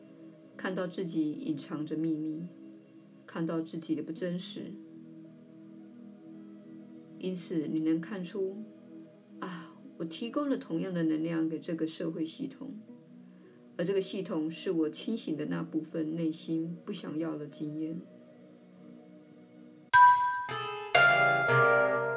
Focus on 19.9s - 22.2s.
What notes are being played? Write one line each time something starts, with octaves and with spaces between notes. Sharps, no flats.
B5 G6
G#4 A4
C#3 E3 G3 F5
C3 G#3 D4 A#4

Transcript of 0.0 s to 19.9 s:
看到自己隐藏着秘密，看到自己的不真实。因此，你能看出，啊，我提供了同样的能量给这个社会系统，而这个系统是我清醒的那部分内心不想要的经验。